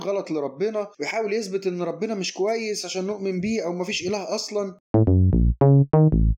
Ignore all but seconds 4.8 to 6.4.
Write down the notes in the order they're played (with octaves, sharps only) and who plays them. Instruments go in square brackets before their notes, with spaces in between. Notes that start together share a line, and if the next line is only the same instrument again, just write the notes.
[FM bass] A2
F#2
A#1
C#3
D#3
A1